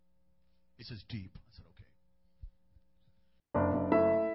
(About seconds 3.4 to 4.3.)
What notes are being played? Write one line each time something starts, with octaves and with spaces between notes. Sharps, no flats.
F#1 D4 D5
F#1
A3 E4 E5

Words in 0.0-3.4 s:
He says deep. I said okay.